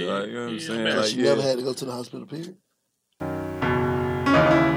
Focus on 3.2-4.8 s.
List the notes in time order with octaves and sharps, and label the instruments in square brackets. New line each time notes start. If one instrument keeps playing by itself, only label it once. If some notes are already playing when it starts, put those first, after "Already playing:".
Already playing: [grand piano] F#2 D#3 F#3
F#1 E2 B2
C#4
D#2 C#3 E3 D#4
D#4
E4